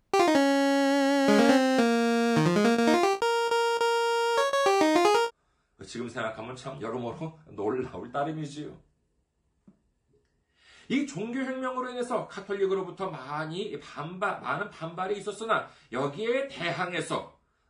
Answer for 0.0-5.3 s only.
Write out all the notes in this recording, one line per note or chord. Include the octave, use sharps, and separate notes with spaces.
G4
F4
D#4
C#4
G#3
A#3
C4
A#3
D#3
F3
G#3
A#3
A#3
D#4
F4
G4
A#4
A#4
A#4
C#5
C#5
G4
D#4
F4
G#4
A#4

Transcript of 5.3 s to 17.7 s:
지금 생각하면 참 여러모로 놀라울 따름이지요. 이 종교혁명으로 인해서 카톨릭으로부터 많이 반발, 많은 반발이 있었으나 여기에 대항해서 어,